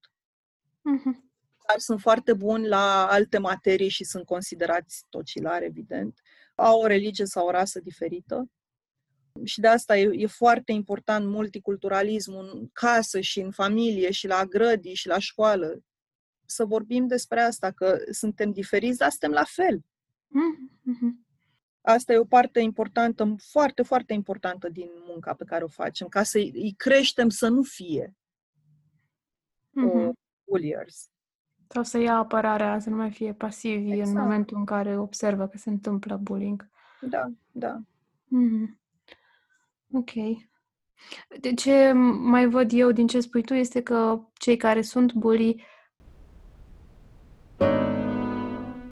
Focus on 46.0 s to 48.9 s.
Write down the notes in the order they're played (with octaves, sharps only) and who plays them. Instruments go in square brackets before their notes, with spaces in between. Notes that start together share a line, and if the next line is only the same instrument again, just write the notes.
[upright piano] G#1 [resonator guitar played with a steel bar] A3 D4 D#4 [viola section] B3 [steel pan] C#5